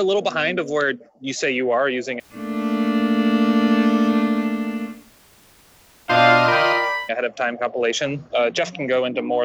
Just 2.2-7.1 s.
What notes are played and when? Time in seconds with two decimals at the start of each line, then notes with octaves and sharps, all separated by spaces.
2.35 A3 A#3 D4
6.10 B2 D4 F4 C5 D#5 F5
6.48 A#4 D5 G5 B5